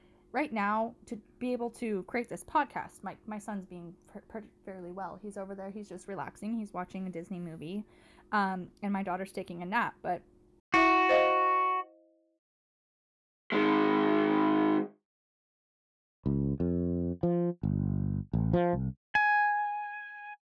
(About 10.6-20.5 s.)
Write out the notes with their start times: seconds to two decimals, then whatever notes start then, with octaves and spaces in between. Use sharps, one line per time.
10.74 E4 F#4 E5
11.09 C5 D#5 F5
13.52 D#3 G#3
16.26 C#2
16.60 F2
17.23 F3
17.63 G1
18.33 A1
18.53 F3
18.73 C2
19.15 G#5